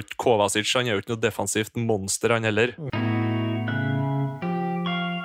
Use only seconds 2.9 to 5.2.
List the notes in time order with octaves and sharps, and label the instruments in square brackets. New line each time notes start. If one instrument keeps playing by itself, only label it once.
[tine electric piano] A2 A3 B3 [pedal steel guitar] D#4 E4 F#4
[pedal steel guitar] C#3 E5 F#6
[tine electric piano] F3 [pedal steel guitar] G4
[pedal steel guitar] F5 C#6